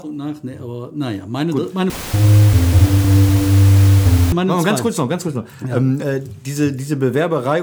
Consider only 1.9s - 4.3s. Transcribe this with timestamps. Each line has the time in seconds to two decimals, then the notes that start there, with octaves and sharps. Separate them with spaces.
2.13 G#2
2.52 F2
2.72 G#2
2.79 G2
3.04 G2
3.29 G2
4.05 F2